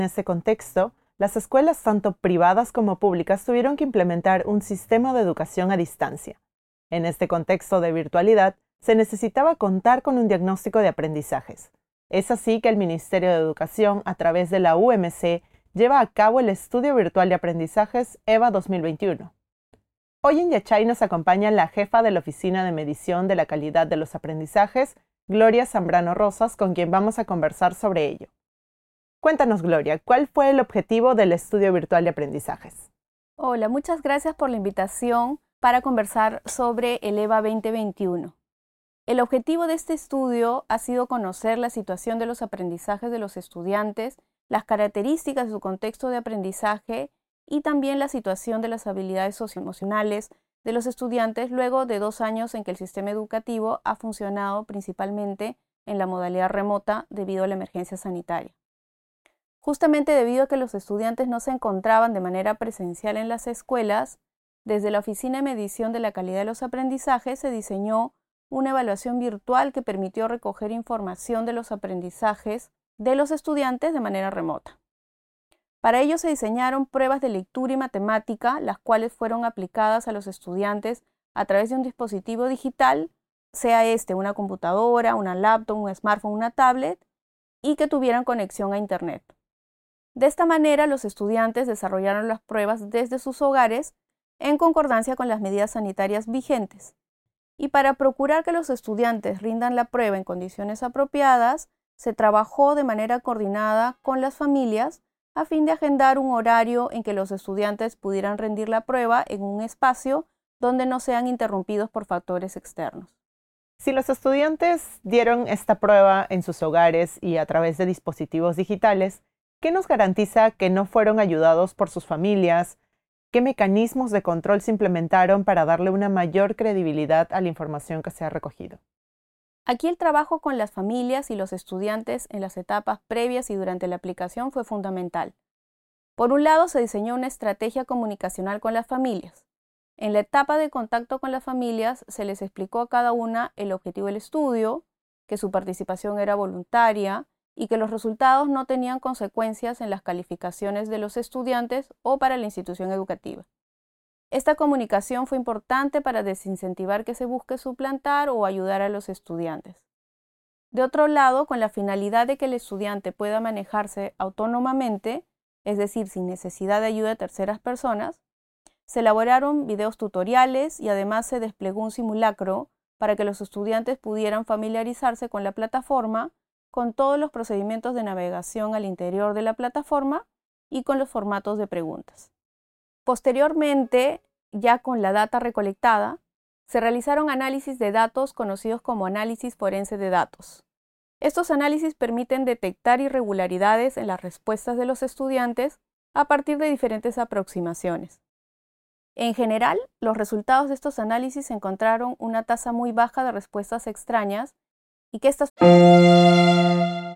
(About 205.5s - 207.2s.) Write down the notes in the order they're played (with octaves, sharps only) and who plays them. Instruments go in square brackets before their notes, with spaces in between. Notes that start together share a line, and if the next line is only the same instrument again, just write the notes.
[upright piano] F3 [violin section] F5